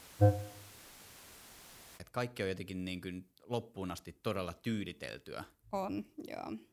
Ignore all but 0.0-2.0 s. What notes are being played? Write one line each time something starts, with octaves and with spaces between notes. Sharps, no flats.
G#2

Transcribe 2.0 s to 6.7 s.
Että kaikki on jotenkin niin kuin loppuun asti todella tyyditeltyä. On, joo.